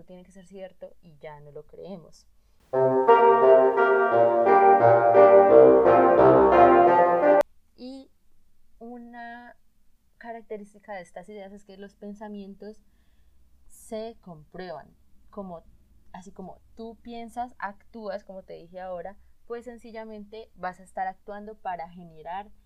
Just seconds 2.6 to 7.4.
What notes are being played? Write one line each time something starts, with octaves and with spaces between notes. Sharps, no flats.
C3
A#3 G4 A#4
C3
A#3 G4 A#4
A#2
G3 A#3 D4 G4
A#2
G3 A#3 D4 G4
C2
A#2 F3 C4 F4
C2
A#2 F3 C4 F4
F3
D4 G4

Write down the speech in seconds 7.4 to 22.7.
Y una característica de estas ideas es que los pensamientos se comprueban, como así como tú piensas, actúas, como te dije ahora, pues sencillamente vas a estar actuando para generar